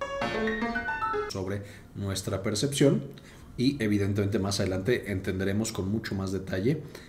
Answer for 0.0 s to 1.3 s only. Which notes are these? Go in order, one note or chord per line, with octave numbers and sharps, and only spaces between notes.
C#5
A#2
A3
A#6
A#3
F#6
A5
E6
G#4